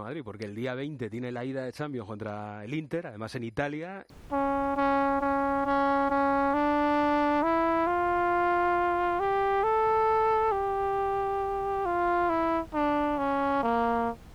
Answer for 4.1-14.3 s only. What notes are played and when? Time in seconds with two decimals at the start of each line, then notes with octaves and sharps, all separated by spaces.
4.32 C#4
4.77 C#4
5.21 C#4
5.65 C#4
6.10 C#4
6.54 D4
7.43 E4
7.87 F4
9.20 G4
9.63 A4
10.52 G4
11.86 F4
12.30 E4
12.74 D4
13.18 C#4
13.63 A#3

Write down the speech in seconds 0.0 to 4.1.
Madrid? Porque el día 20 tiene la ida de Champions contra el Inter, además en Italia,